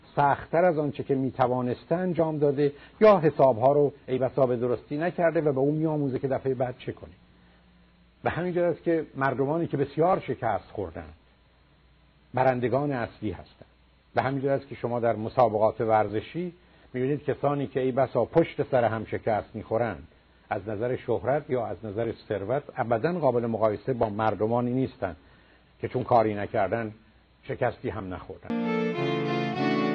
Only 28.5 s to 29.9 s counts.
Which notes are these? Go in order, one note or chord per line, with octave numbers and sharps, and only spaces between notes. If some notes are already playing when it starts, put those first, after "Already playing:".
Already playing: F3 A#3 D4
A4
C#3 E3 A3 F4
F4
C#3 E3 A3 D4 F#4